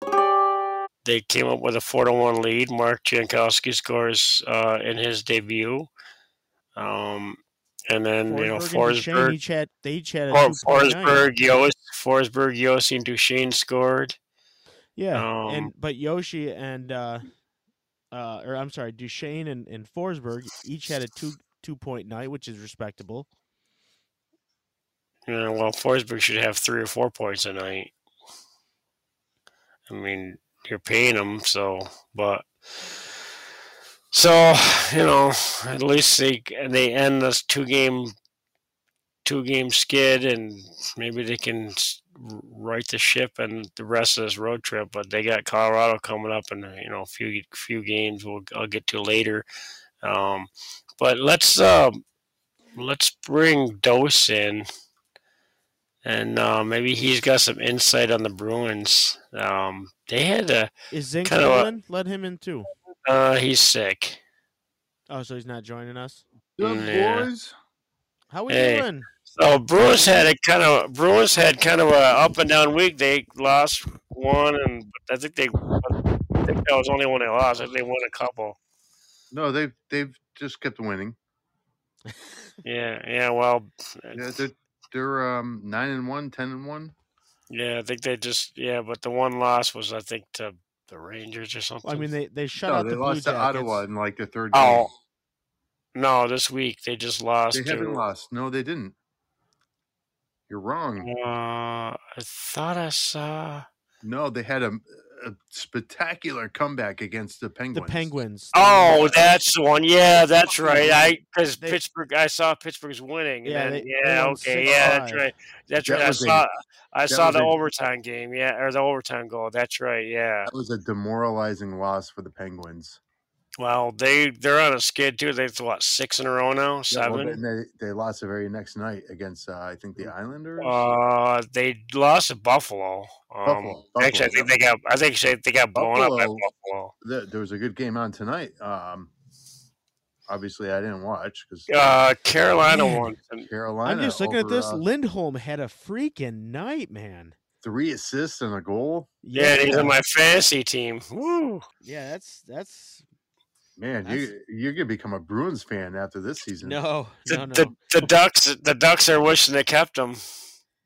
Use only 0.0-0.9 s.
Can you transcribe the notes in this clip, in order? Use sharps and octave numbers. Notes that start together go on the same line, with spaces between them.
C#5
G#4
G4
D5